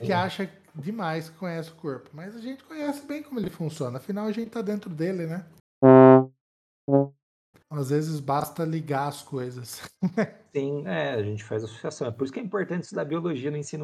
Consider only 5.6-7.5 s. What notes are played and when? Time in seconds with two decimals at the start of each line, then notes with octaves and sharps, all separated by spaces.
5.83 C3
6.88 C#3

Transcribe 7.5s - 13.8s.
Às vezes basta ligar as coisas. Sim, é, a gente faz associação. É por isso que é importante estudar biologia no ensino